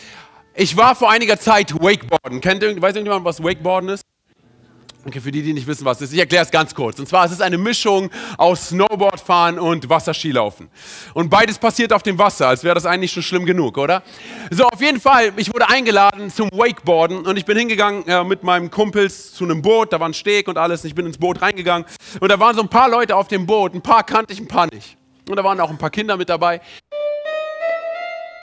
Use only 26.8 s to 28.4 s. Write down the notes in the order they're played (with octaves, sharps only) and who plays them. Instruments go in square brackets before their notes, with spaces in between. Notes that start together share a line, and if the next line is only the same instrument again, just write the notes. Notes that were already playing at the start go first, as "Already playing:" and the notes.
[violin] D5
D#5
E5
F5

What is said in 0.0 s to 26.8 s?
Ich war vor einiger Zeit Wakeboarden. Kennt irgend, weiß irgendjemand, was Wakeboarden ist? Okay, für die, die nicht wissen, was es ist, ich erkläre es ganz kurz. Und zwar, es ist eine Mischung aus Snowboardfahren und Wasserskilaufen. Und beides passiert auf dem Wasser, als wäre das eigentlich schon schlimm genug, oder? So, auf jeden Fall, ich wurde eingeladen zum Wakeboarden und ich bin hingegangen äh, mit meinem Kumpels zu einem Boot, da war ein Steg und alles. Ich bin ins Boot reingegangen und da waren so ein paar Leute auf dem Boot, ein paar kannte ich, ein paar nicht. Und da waren auch ein paar Kinder mit dabei.